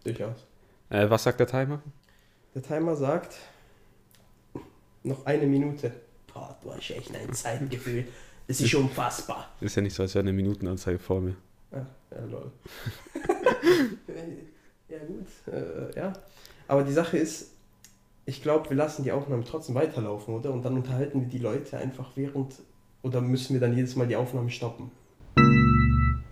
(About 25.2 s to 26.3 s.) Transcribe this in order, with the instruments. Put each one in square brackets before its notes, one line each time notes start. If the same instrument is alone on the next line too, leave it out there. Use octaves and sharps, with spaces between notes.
[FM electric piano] C#2 A#2 E6 B6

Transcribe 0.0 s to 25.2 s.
Durchaus. Äh, was sagt der Timer? Der Timer sagt, noch eine Minute. Boah, du hast echt ein Zeitgefühl. Es ist unfassbar. Ist ja nicht so, als wäre eine Minutenanzeige vor mir. Ja, ja, lol. ja, gut. Äh, ja. Aber die Sache ist, ich glaube, wir lassen die Aufnahme trotzdem weiterlaufen, oder? Und dann unterhalten wir die Leute einfach während. Oder müssen wir dann jedes Mal die Aufnahme stoppen?